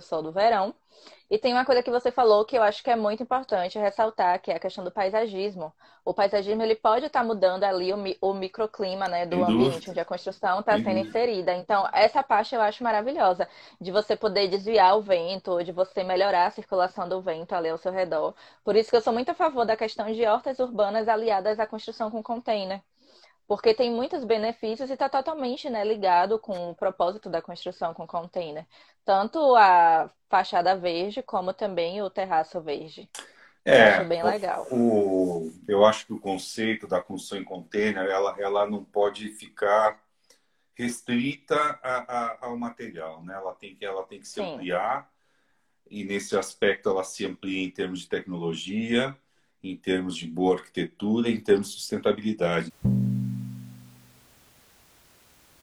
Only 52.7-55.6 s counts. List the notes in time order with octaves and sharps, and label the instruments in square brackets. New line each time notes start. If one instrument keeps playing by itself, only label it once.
[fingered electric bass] B2 G3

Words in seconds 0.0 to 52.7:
sol do verão. E tem uma coisa que você falou que eu acho que é muito importante ressaltar, que é a questão do paisagismo. O paisagismo ele pode estar tá mudando ali o, o microclima né, do ambiente onde a construção está sendo inserida. Então, essa parte eu acho maravilhosa, de você poder desviar o vento, de você melhorar a circulação do vento ali ao seu redor. Por isso que eu sou muito a favor da questão de hortas urbanas aliadas à construção com container porque tem muitos benefícios e está totalmente né, ligado com o propósito da construção com container. Tanto a fachada verde como também o terraço verde. É, eu acho bem legal. O, eu acho que o conceito da construção em container, ela, ela não pode ficar restrita a, a, ao material, né? Ela tem que, ela tem que se Sim. ampliar e nesse aspecto ela se amplia em termos de tecnologia, em termos de boa arquitetura, em termos de sustentabilidade.